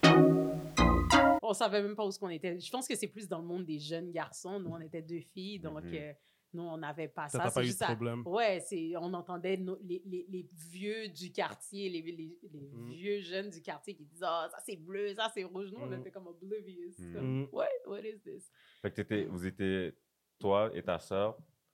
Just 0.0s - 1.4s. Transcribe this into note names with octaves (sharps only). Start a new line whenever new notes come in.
D#3 E3 C#4 F#4 D#5
A#1 E2 C6 D#6 B6
C#4 D#4 F5 A#5 B5